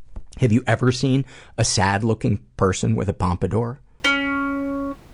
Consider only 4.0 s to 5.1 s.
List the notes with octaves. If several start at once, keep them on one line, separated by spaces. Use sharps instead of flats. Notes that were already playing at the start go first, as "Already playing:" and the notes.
C#4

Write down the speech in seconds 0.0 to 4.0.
Have you ever seen a sad looking person with a pompadour?